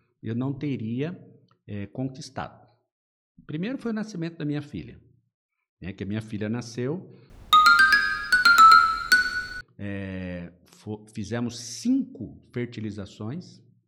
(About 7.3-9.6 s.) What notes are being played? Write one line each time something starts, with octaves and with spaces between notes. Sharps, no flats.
D#6
F6
G6
G#6
F#6
F6
E6
F6
F#6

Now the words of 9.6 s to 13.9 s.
é, fizemos cinco fertilizações.